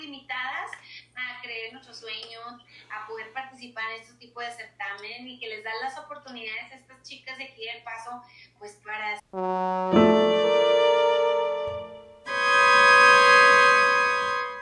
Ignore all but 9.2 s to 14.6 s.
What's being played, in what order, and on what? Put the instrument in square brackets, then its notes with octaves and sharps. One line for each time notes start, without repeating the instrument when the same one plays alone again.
[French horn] F#3
[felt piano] F3 A3 [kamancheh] D5
[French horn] A#4
[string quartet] B4 C#5 C6 D#6 G6 G#6